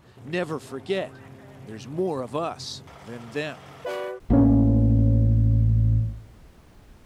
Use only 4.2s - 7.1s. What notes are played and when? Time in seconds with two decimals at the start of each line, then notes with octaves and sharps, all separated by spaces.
4.30 A1 A#3 C4 C#4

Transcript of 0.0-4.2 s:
never forget there's more of us than them.